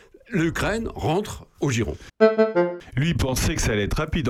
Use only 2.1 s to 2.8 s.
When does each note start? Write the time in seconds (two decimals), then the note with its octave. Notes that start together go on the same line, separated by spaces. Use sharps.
2.21 A3
2.38 A3
2.56 F3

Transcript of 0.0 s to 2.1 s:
l'Ukraine rentre au giron.